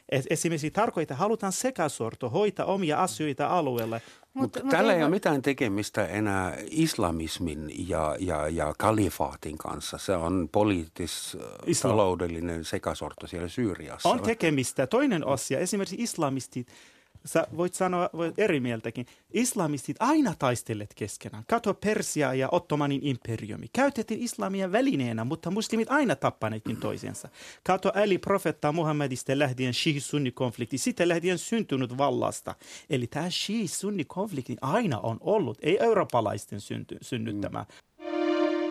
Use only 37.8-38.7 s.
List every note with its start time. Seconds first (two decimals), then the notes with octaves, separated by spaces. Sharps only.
37.97 D#4 F4 D5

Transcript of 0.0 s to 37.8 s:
Esimerkiksi tarkoittaa, halutaan sekasorto hoitaa omia asioita alueelle. Mutta mut, tällä ei ole mitään tekemistä enää islamismin ja, ja, ja kalifaatin kanssa. Se on poliittis-taloudellinen sekasorto siellä Syyriassa. On tekemistä. Toinen asia, esimerkiksi islamistit sä voit sanoa voit eri mieltäkin. Islamistit aina taistelleet keskenään. Kato Persia ja Ottomanin imperiumi. Käytettiin islamia välineenä, mutta muslimit aina tappaneetkin toisensa. Kato Ali profetta Muhammedista lähtien Shihi-Sunni-konflikti, sitten lähtien syntynyt vallasta. Eli tämä Shihi-Sunni-konflikti aina on ollut, ei eurooppalaisten synty, synnyttämä mm.